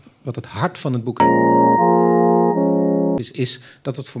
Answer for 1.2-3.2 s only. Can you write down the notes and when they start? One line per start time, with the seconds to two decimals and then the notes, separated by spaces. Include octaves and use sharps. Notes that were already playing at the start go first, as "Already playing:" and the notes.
Already playing: A#2 F3 G#3 C#4 A#5
1.77 F3 A#3 F4 G#4
2.52 F3 G#3 C#4